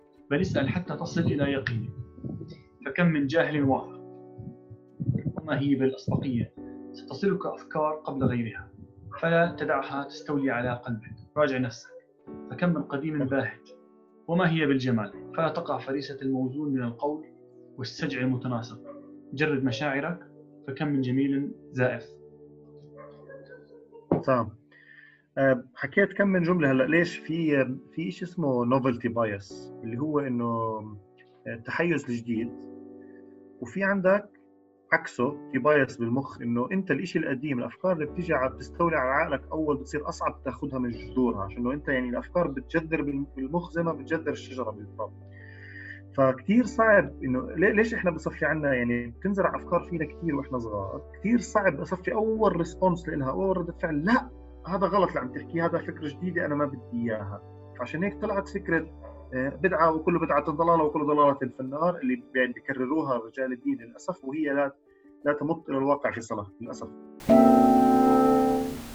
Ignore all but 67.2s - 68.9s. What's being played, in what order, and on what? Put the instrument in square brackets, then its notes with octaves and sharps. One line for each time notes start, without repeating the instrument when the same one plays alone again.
[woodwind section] D2 C4 [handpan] A#3 C#4 E5